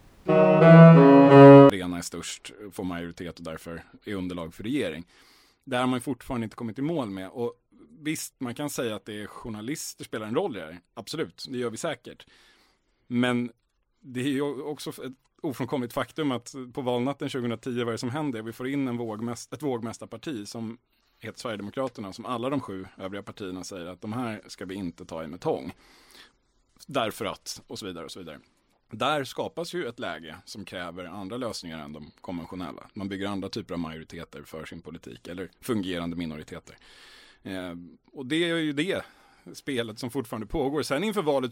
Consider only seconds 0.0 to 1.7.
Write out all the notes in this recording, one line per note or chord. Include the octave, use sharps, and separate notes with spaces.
D#3 F#3
E3
C#3
C#3